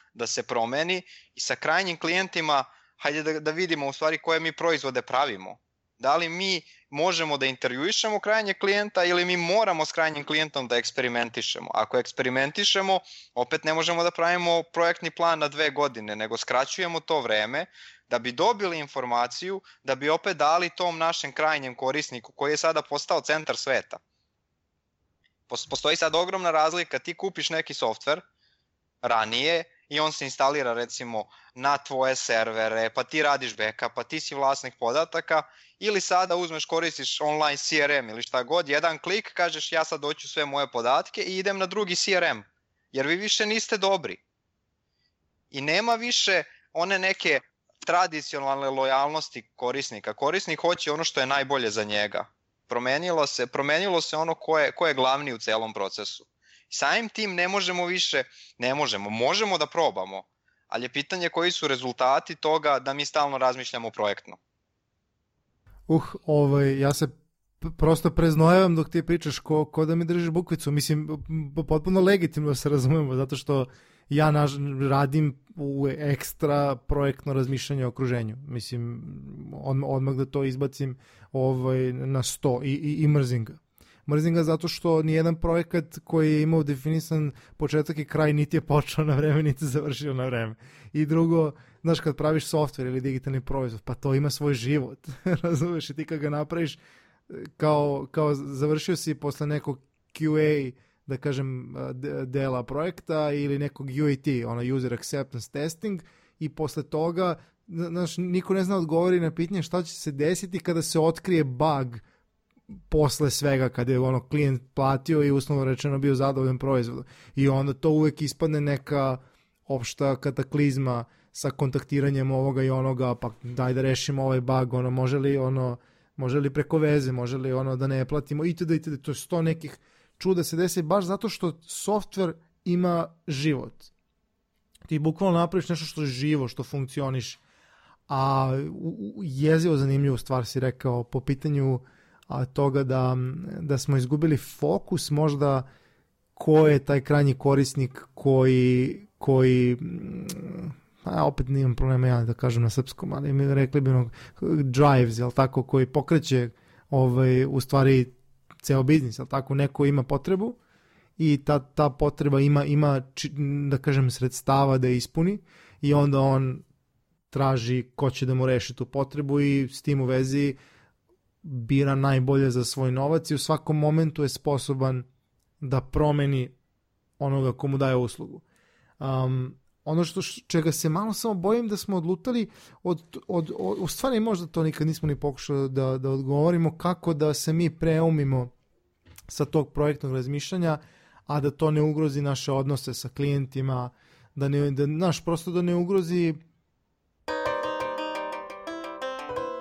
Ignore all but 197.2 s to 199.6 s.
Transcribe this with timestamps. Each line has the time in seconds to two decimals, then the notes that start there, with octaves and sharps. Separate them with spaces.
197.28 D#4 B4 C#5
197.45 G3 C5 D5
197.63 D#4 C5
197.80 G3 C5
197.98 D#4
198.15 G3
198.32 G3
198.50 G3
198.67 E4
198.84 G3
199.02 C4
199.19 D3
199.29 B4
199.36 E4 C5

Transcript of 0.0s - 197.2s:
da se promeni i sa krajnjim klijentima hajde da, da vidimo u stvari koje mi proizvode pravimo. Da li mi možemo da intervjuišemo krajnje klijenta ili mi moramo s krajnjim klijentom da eksperimentišemo. Ako eksperimentišemo, opet ne možemo da pravimo projektni plan na dve godine, nego skraćujemo to vreme da bi dobili informaciju, da bi opet dali tom našem krajnjem korisniku koji je sada postao centar sveta. Postoji sad ogromna razlika, ti kupiš neki softver ranije i on se instalira recimo na tvoje servere, pa ti radiš backup, pa ti si vlasnik podataka ili sada uzmeš koristiš online CRM ili šta god, jedan klik kažeš ja sad doću sve moje podatke i idem na drugi CRM, jer vi više niste dobri. I nema više one neke tradicionalne lojalnosti korisnika. Korisnik hoće ono što je najbolje za njega. Promenilo se, promenilo se ono ko je, ko je glavni u celom procesu. Samim tim ne možemo više, ne možemo, možemo da probamo, ali je pitanje koji su rezultati toga da mi stalno razmišljamo projektno. Uh, ovaj, ja se prosto preznojavam dok ti pričaš ko, ko da mi držiš bukvicu. Mislim, potpuno legitimno da se razumemo, zato što ja naž, radim u ekstra projektno razmišljanje o okruženju. Mislim, od, odmah da to izbacim ovaj, na sto i, i, i mrzim ga. Mrzim ga zato što nijedan projekat koji je imao definisan početak i kraj niti je počeo na vreme, niti završio na vreme. I drugo, znaš, kad praviš software ili digitalni proizvod, pa to ima svoj život, razumeš, i ti kad ga napraviš, kao, kao završio si posle nekog QA, da kažem, dela projekta ili nekog UAT, ono user acceptance testing, i posle toga, znaš, niko ne zna odgovori na pitanje šta će se desiti kada se otkrije bug posle svega kada je ono klijent platio i uslovno rečeno bio zadovoljan proizvodom. I onda to uvek ispadne neka opšta kataklizma sa kontaktiranjem ovoga i onoga, pa daj da rešimo ovaj bug, ono, može li ono, može li preko veze, može li ono da ne platimo, itd. itd. To je sto nekih čuda se desi baš zato što software ima život. Ti bukvalno napraviš nešto što je živo, što funkcioniš, a jezivo zanimljivu stvar si rekao po pitanju a, toga da, da smo izgubili fokus možda ko je taj krajnji korisnik koji, koji a opet nimam problema ja da kažem na srpskom, ali mi rekli bi ono drives, jel tako, koji pokreće ovaj, u stvari ceo biznis, jel tako, neko ima potrebu i ta, ta potreba ima, ima da kažem sredstava da ispuni i onda on traži ko će da mu reši tu potrebu i s tim u vezi bira najbolje za svoj novac i u svakom momentu je sposoban da promeni onoga komu daje uslugu. Um, ono što čega se malo samo bojim da smo odlutali od, od, od u stvari možda to nikad nismo ni pokušali da, da odgovorimo kako da se mi preumimo sa tog projektnog razmišljanja a da to ne ugrozi naše odnose sa klijentima da ne da naš prosto da ne ugrozi